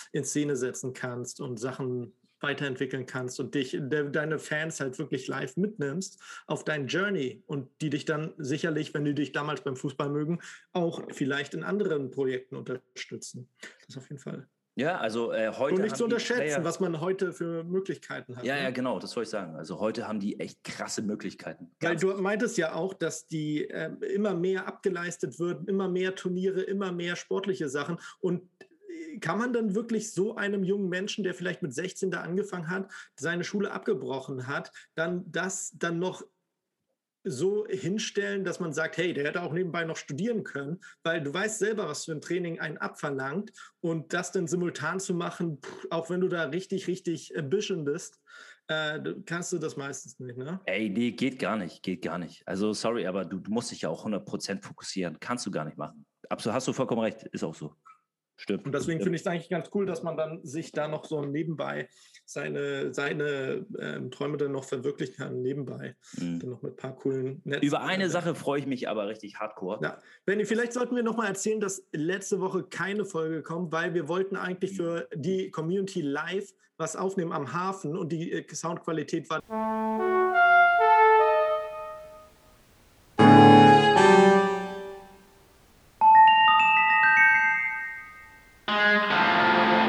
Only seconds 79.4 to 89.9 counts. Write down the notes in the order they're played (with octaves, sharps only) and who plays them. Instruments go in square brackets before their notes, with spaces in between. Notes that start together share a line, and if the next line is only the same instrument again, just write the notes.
[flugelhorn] A3
F#4
F5
A4
D#5
[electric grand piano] A2 D3 B3 [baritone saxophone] G#4
[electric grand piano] F#3 A5 [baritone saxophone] G3
[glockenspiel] A5
A#6
F7
D#6
E7
B6
A#6
G6
C#7
C7
[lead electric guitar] G#3
A2 F3